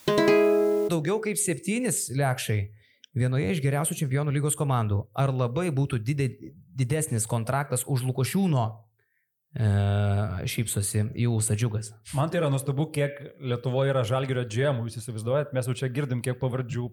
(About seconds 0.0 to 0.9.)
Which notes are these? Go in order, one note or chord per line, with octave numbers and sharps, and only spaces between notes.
G#3
E4
G#4